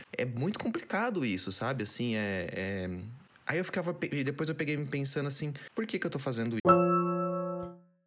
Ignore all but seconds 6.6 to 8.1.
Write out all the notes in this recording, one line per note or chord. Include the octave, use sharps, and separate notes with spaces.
F3 C#5 E6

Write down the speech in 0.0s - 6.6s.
É muito complicado isso, sabe? Assim, é... é... Aí eu ficava, depois eu peguei me pensando assim, por que que eu tô fazendo